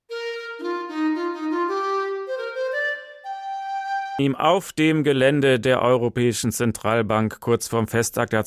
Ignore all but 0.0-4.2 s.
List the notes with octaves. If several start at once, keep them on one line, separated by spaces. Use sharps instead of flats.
A#4
D#4
F4
D#4
F4
D#4
F4
G4
C5
A#4
C5
D5
G5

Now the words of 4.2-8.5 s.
ihn auf dem Gelände der Europäischen Zentralbank kurz vorm Festakt. Er hat